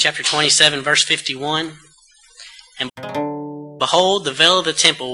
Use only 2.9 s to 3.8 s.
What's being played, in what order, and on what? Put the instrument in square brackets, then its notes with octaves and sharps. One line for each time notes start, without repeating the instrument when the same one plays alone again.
[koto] C3
G#3
F#3
D3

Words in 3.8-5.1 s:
behold, the veil of the temple